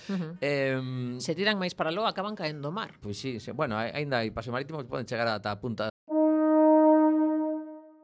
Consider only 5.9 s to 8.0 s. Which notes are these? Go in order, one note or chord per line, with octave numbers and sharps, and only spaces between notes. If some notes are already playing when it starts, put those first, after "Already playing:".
D#4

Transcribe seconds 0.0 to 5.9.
Uh -huh. eh, se tiran máis para lo, acaban caendo mar. Pois pues sí, se, bueno, aínda hai paseo marítimo que poden chegar ata a punta